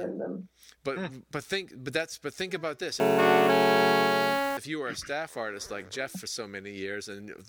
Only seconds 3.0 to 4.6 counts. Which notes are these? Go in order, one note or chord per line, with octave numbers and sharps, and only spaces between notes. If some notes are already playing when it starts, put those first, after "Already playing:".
Already playing: C#3 F#3 A3
D4 F#4
C#4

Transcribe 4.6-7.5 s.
If you were a staff artist like Jeff for so many years, and